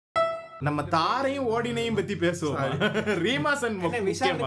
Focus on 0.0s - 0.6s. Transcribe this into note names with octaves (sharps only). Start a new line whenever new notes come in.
E5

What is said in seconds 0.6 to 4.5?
நம்ம தாரையும் ஓடினையும் பத்தி பேசுவோம்? ரீமாசன் முக்கியமா?